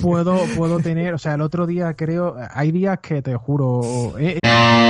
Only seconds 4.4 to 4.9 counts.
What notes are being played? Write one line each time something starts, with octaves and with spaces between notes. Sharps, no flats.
A#2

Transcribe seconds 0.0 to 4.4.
Puedo, puedo tener, o sea, el otro día creo, hay días que te juro, eh,